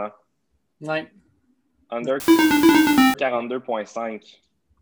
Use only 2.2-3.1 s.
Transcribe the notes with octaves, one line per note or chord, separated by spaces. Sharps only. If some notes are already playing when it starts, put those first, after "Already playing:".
E4
D#4
D4
E4
D4
D#4
D4
C4